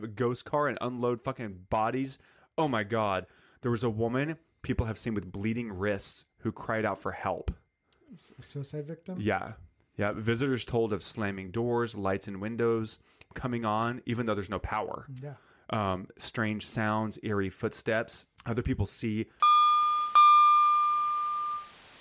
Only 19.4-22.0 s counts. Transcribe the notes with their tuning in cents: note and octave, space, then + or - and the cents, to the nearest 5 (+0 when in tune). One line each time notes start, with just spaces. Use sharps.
D6 +45
D6 +35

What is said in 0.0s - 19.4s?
a ghost car and unload fucking bodies, oh my god. There was a woman people have seen with bleeding wrists who cried out for help. A suicide victim. Yeah. Yeah. Visitors told of slamming doors, lights and windows coming on, even though there's no power. Yeah. Um, strange sounds, eerie footsteps. Other people see